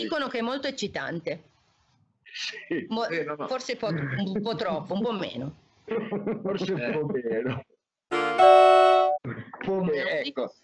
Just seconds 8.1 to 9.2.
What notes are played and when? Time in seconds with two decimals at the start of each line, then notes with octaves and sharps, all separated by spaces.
8.12 D3 A#3 F4
8.39 F#4 D5 E5 F#5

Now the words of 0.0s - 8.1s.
dicono che è molto eccitante, Sì, Mo- Sì, no, no. forse po- un po' troppo, un po' meno. forse un po' meno.